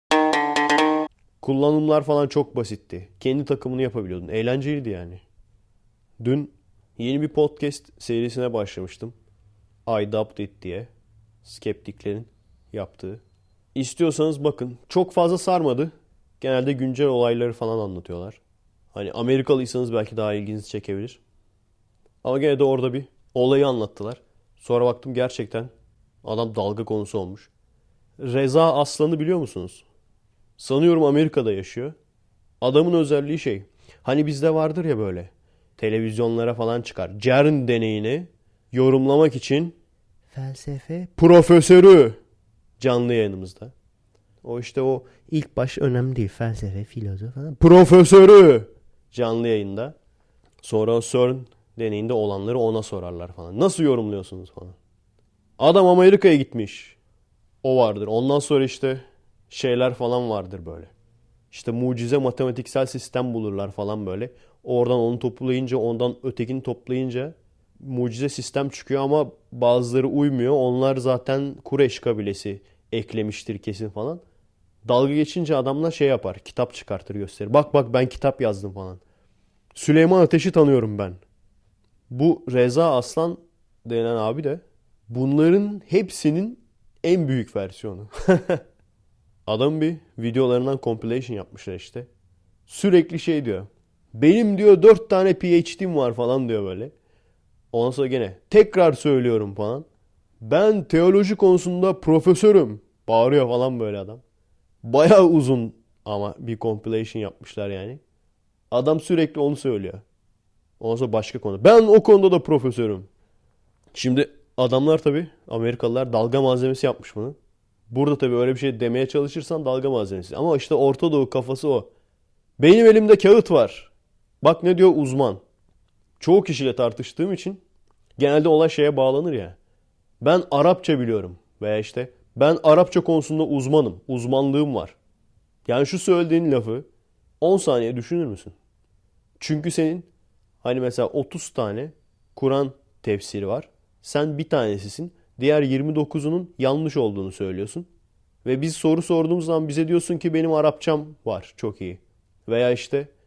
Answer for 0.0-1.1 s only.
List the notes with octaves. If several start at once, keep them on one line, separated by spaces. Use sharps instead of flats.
D#3
D3
D3
D3
D#3